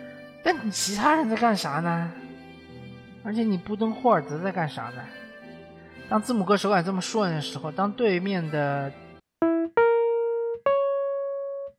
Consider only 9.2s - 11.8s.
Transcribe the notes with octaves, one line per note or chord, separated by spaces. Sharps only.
E4
A#4
C#5